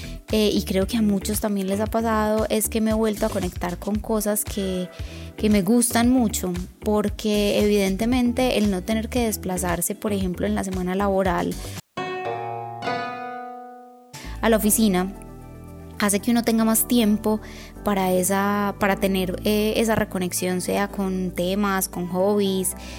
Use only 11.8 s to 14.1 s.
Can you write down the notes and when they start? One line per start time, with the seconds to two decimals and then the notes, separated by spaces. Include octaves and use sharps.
11.97 F#4
12.25 A#2
12.82 B3 F5 F#5